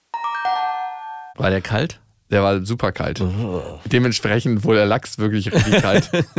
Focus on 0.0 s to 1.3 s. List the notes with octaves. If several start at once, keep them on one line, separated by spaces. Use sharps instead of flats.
A#5
D6
G6
F#5
A5